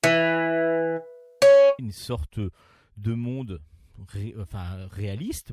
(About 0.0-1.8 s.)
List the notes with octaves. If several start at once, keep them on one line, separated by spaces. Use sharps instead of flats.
E3
C#4